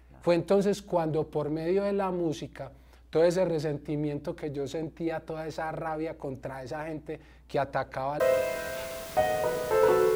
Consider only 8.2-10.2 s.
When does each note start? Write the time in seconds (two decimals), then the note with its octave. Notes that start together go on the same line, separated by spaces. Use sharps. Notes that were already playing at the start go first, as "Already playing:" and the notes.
Already playing: B4 C5 D#5 E5
9.17 D#5 F#5
9.44 B4 D#5
9.71 A4 C5
9.83 B4
9.88 F#4 A4